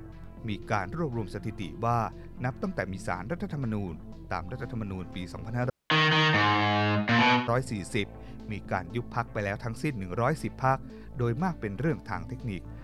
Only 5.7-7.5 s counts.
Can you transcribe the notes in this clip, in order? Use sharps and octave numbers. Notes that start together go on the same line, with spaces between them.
D#3
D#3
G#2
A#2
B2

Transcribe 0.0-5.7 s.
มีการรวบรวมสถิติว่านับตั้งแต่มีสารรัฐธรรมนูญตามรัฐธรรมนูญปี